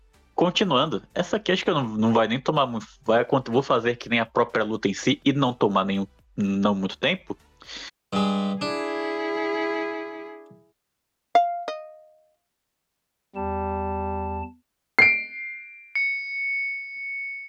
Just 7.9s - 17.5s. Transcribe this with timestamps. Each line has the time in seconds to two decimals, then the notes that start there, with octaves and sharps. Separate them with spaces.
8.13 G2 G#3
8.61 D4 E4 G#4
11.35 F5
11.68 D#5
13.36 E2 G3 A5
14.99 C7 D7
15.95 C#7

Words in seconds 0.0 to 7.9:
continuando, essa aqui acho que eu não, não vai nem tomar muito. Vai, vou fazer que nem a própria luta em si e não tomar nenhum não muito tempo.